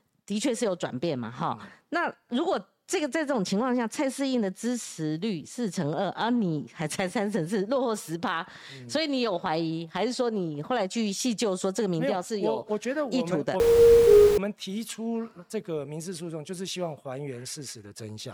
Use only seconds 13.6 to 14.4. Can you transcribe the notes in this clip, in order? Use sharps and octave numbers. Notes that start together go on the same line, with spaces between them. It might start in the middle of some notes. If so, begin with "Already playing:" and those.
Already playing: A#4
G#4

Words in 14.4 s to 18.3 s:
们提出这个民事诉讼，就是希望还原事实的真相。